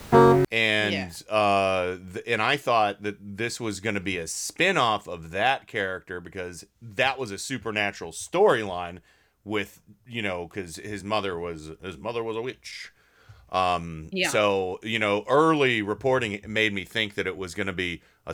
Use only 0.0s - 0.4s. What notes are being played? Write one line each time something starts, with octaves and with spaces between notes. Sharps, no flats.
F#2 C#3 F#3 A#3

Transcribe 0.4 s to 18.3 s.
And Yeah. uh th- and I thought that this was going to be a spin-off of that character because that was a supernatural storyline with, you know, cuz his mother was his mother was a witch. Um Yeah. so, you know, early reporting made me think that it was going to be a